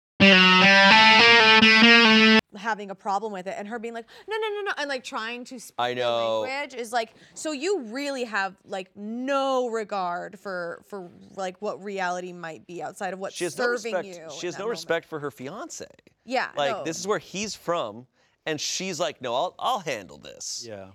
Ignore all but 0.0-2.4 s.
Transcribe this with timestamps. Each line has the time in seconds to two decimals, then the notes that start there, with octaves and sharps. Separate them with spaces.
0.22 G3
0.33 F#3
0.62 G3
0.91 A3
1.19 A#3
1.40 A3
1.62 A3
1.83 A#3
2.05 A3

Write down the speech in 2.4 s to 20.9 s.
having a problem with it and her being like no no no no and like trying to speak I the know. language is like so you really have like no regard for for like what reality might be outside of what's she has no serving respect you she has no moment. respect for her fiance Yeah, like no. this is where he's from and she's like no i'll, I'll handle this Yeah.